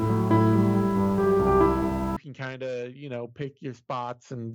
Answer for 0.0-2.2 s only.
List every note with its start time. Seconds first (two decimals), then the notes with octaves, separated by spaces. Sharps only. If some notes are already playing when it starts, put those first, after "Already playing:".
Already playing: A2 E4
0.09 F#3
0.30 A2 E4
0.53 G3
0.74 G3
0.96 G2
1.18 F#3 G4
1.31 G4
1.39 C2
1.47 G4
1.60 G3 E4
1.82 C2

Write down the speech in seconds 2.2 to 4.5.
can kind of you know pick your spots and